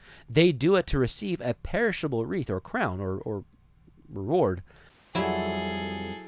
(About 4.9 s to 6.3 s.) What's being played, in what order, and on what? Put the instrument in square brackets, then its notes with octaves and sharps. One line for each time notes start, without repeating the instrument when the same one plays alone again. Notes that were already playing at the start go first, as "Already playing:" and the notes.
[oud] F2 G3 [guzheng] F#3 E4 [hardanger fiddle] G#4 A4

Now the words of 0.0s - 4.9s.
They do it to receive a perishable wreath or crown or, or reward,